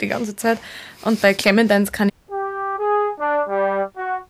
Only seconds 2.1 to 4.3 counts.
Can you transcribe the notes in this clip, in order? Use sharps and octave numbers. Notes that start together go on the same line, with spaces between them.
G4
G#4
D4
G3
F#4